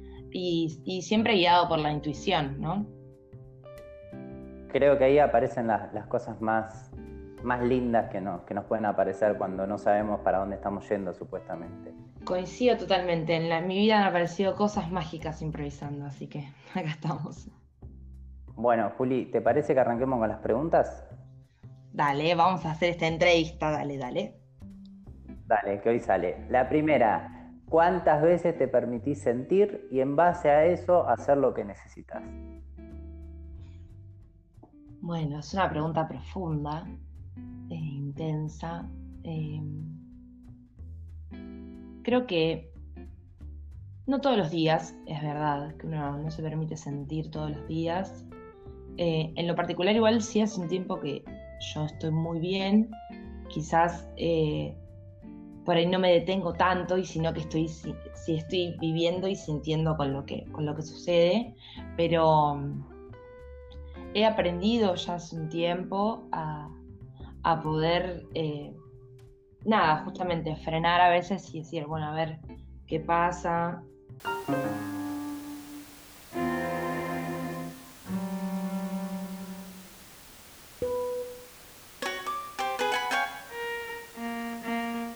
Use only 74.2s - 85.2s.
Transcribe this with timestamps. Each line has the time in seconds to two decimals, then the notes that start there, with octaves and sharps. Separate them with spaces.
74.25 G4 A#5 F6
74.48 C#3 D4 C5
74.64 G#2
76.34 E2 C4 D#4 F4 C5
78.04 F#3 G3
80.82 B4
82.02 F#4 C#5
82.26 D6
82.59 G4 C5
82.79 G#4 B4
82.92 F#5 G#5 B5
83.11 C#5 F5 G5 G#5
83.51 A#4
84.16 A#3
84.64 A#3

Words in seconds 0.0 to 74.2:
y, siempre guiado por la intuición, ¿no? Creo que ahí aparecen las, las cosas más, más lindas que, no, que nos pueden aparecer cuando no sabemos para dónde estamos yendo supuestamente. Coincido totalmente. En, mi vida han aparecido cosas mágicas improvisando, así que acá estamos. Bueno, Juli, ¿te parece que arranquemos con las preguntas? Dale, vamos a hacer esta entrevista, dale, dale. Dale, que hoy sale. La primera, ¿cuántas veces te permitís sentir y en base a eso hacer lo que necesitas? Bueno, es una pregunta profunda e intensa. Em, creo que no todos los días, es verdad, que uno no se permite sentir todos los días. Eh, en lo particular igual sí hace un tiempo que yo estoy muy bien, quizás eh, por ahí no me detengo tanto y sino que estoy si, estoy viviendo y sintiendo con lo que con lo que sucede pero mm, he aprendido ya hace un tiempo a, poder eh, nada, justamente frenar a veces y decir, bueno, a ver qué pasa,